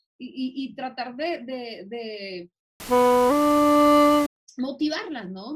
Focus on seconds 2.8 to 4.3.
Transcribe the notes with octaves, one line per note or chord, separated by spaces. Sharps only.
B3
D4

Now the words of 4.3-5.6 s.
motivarlas, ¿no?